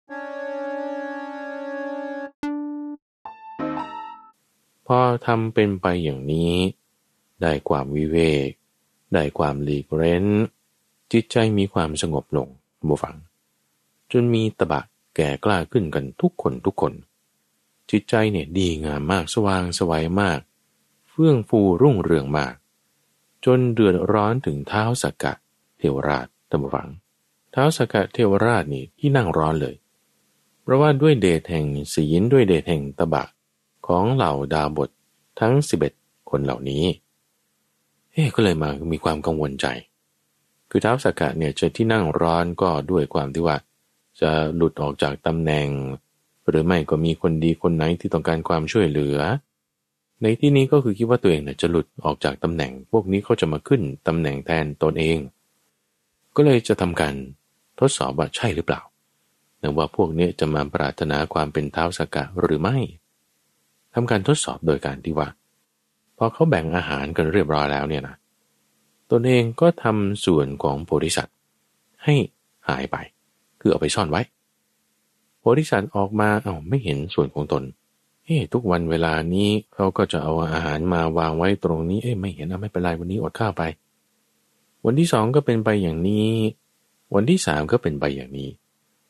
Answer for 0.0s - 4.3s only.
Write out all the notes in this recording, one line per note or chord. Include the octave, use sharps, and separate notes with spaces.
C#4 D4 C#5
D4
A5
D#2 C4 D#5 E6
A5 A#5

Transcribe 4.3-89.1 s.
พอทำเป็นไปอย่างนี้ได้ความวิเวกได้ความหลีกเร้นจิตใจมีความสงบลงบูฟังจนมีตบะแก่กล้าขึ้นกันทุกคนทุกคนจิตใจเนี่ยดีงามมากสว่างสวัยมากเฟื่องฟูรุ่งเรืองมากจนเดือดร้อนถึงเท้าสกกะเทวราชตมฟังเท้าสกกะเทวราชนี่ที่นั่งร้อนเลยเพราะว่าด้วยเดชแห่งศีลด้วยเดชแห่งตบะของเหล่าดาบททั้งสิบเอ็ดคนเหล่านี้เฮ้ก็เลยมามีความกังวลใจคือเท้าสกกะเนี่ยจะที่นั่งร้อนก็ด้วยความที่ว่าจะหลุดออกจากตำแหน่งหรือไม่ก็มีคนดีคนไหนที่ต้องการความช่วยเหลือในที่นี้ก็คือคิดว่าตัวเองเนี่ยจะหลุดออกจากตำแหน่ง พวกนี้เขาจะมาขึ้นตำแหน่งแทนตนเองก็เลยจะทำการทดสอบว่าใช่หรือเปล่าว่าพวกนี้จะมาปรารถนาความเป็นเท้าสกะหรือไม่ทำการทดสอบโดยการที่ว่าพอเขาแบ่งอาหารกันเรียบร้อยแล้วเนี่ยนะตนเองก็ทำส่วนของโพธิสัตว์ให้หายไปคือเอาไปซ่อนไว้โพธิสัตว์ออกมาเอา้าไม่เห็นส่วนของตนเฮ้ทุกวันเวลานี้เขาก็จะเอาอาหารมาวางไว้ตรงนี้ เอ้ไม่เห็นเอาไม่เป็นไรวันนี้อดข้าวไปวันที่สองก็เป็นไปอย่างนี้วันที่สามก็เป็นไปอย่างนี้